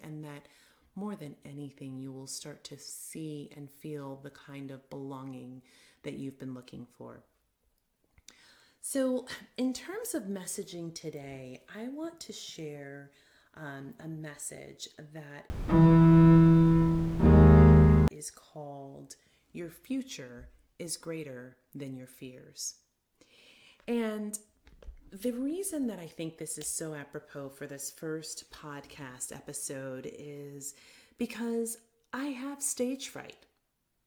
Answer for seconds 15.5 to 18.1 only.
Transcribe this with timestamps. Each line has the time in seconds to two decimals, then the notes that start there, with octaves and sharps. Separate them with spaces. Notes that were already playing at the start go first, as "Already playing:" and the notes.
15.68 E3
17.20 D#2 G#3